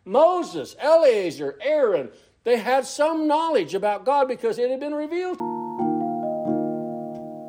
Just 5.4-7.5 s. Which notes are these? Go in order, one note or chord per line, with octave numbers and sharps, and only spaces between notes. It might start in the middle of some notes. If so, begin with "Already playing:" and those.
Already playing: D#3 A#3 F4 A5 A#5
D#3 A#3 F4 G5
F5
D#5
D#3 A#3 F4